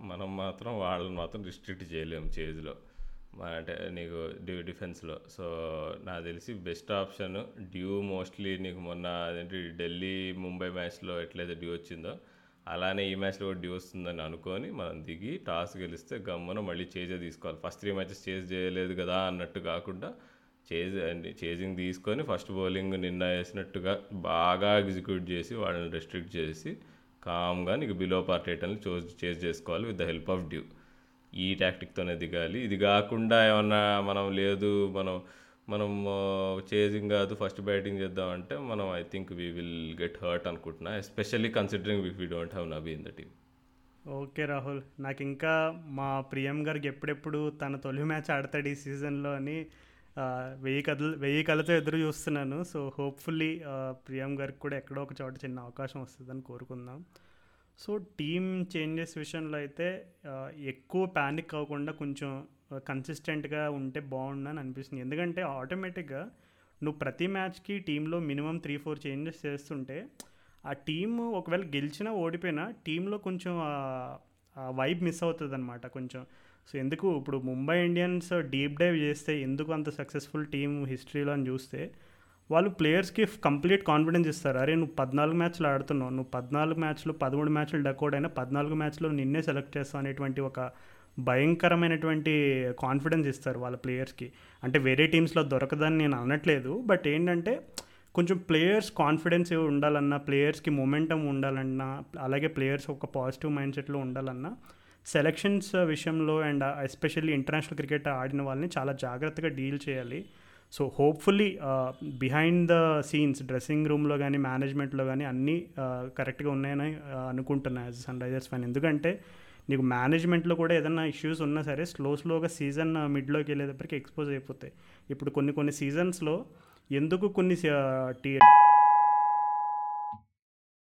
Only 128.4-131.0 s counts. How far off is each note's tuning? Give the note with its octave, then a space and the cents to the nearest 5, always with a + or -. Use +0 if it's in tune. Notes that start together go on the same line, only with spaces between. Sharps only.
G#5 +10 B5 +0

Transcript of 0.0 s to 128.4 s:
మనం మాత్రం వాళ్ళని మాత్రం రిస్ట్రిక్ట్ చేయలేము చేజ్లో అంటే నీకు డ్యూ డిఫెన్స్లో. సో నాకు తెలిసి బెస్ట్ ఆప్షన్ డ్యూ మోస్ట్లీ నీకు మొన్న అదేంటి ఢిల్లీ ముంబై మ్యాచ్లో ఎట్లయితే డ్యూ వచ్చిందో అలానే ఈ మ్యాచ్లో కూడా డ్యూ వస్తుందని అనుకొని మనం దిగి టాస్ గెలిస్తే గమ్మున మళ్ళీ చేజే తీసుకోవాలి. ఫస్ట్ త్రీ మ్యాచెస్ చేజ్ చేయలేదు కదా అన్నట్టు కాకుండా చేజ్ చేజింగ్ తీసుకొని ఫస్ట్ బౌలింగ్ నిన్న వేసినట్టుగా బాగా ఎగ్జిక్యూట్ చేసి వాళ్ళని రెస్ట్రిక్ట్ చేసి కామ్గా నీకు బిలో పార్టేటల్ని చోజ్ చేజ్ చేసుకోవాలి with the help of dew. ఈ టాక్టిక్తోనే దిగాలి. ఇది కాకుండా ఏమన్నా మనం లేదు మనం మనం చేజింగ్ కాదు ఫస్ట్ బ్యాటింగ్ చేద్దామంటే మనం I think we will get hurt అనుకుంటున్నా. Especially considering we don't have Nabi in the team okay Rahul. నాకు ఇంకా మా ప్రియం గారికి ఎప్పుడెప్పుడు తన తొలి మ్యాచ్ ఆడతాడు ఈ సీజన్లో అని వెయ్యి కథలు వెయ్యి కళ్ళతో ఎదురు చూస్తున్నాను. సో హోప్ఫుల్లీ ప్రియం గారికి కూడా ఎక్కడో ఒక చోట చిన్న అవకాశం వస్తుందని కోరుకుందాం. సో టీమ్ చేంజెస్ విషయంలో అయితే ఎక్కువ ప్యానిక్ అవ్వకుండా కొంచెం కన్సిస్టెంట్గా ఉంటే బాగుండని అనిపిస్తుంది. ఎందుకంటే ఆటోమేటిక్గా నువ్వు ప్రతి మ్యాచ్కి టీంలో మినిమం త్రీ ఫోర్ చేంజెస్ చేస్తుంటే ఆ టీమ్ ఒకవేళ గెలిచినా ఓడిపోయినా టీంలో కొంచెం ఆ వైబ్ మిస్ అవుతుంది అనమాట కొంచెం. సో ఎందుకు ఇప్పుడు ముంబై ఇండియన్స్ డీప్ డైవ్ చేస్తే ఎందుకు అంత సక్సెస్ఫుల్ టీం హిస్టరీలో అని చూస్తే వాళ్ళు ప్లేయర్స్కి కంప్లీట్ కాన్ఫిడెన్స్ ఇస్తారు. అరే నువ్వు పద్నాలుగు మ్యాచ్లు ఆడుతున్నావు. నువ్వు పద్నాలుగు మ్యాచ్లు పదమూడు మ్యాచ్లు డకౌట్ అయినా పద్నాలుగు మ్యాచ్లో నిన్నే సెలెక్ట్ చేస్తావు అనేటువంటి ఒక భయంకరమైనటువంటి కాన్ఫిడెన్స్ ఇస్తారు వాళ్ళ ప్లేయర్స్కి. అంటే వేరే టీమ్స్లో దొరకదని నేను అనట్లేదు. బట్ ఏంటంటే కొంచెం ప్లేయర్స్ కాన్ఫిడెన్స్ ఉండాలన్నా ప్లేయర్స్కి మొమెంటం ఉండాలన్నా అలాగే ప్లేయర్స్ ఒక పాజిటివ్ మైండ్ సెట్లో ఉండాలన్నా సెలక్షన్స్ విషయంలో అండ్ ఎస్పెషల్లీ ఇంటర్నేషనల్ క్రికెట్ ఆడిన వాళ్ళని చాలా జాగ్రత్తగా డీల్ చేయాలి. So hopefully behind the scenes dressing రూమ్లో కానీ మేనేజ్మెంట్లో కానీ అన్నీ కరెక్ట్గా ఉన్నాయని అనుకుంటున్నాను అనుకుంటున్నా యాజ్ సన్ రైజర్స్ ఫ్యాన్ ఎందుకంటే నీకు మేనేజ్మెంట్లో కూడా ఏదైనా ఇష్యూస్ ఉన్నా సరే స్లో స్లోగా సీజన్ మిడ్లోకి వెళ్ళేటప్పటికి ఎక్స్పోజ్ అయిపోతాయి. ఇప్పుడు కొన్ని కొన్ని సీజన్స్లో ఎందుకు కొన్ని టీ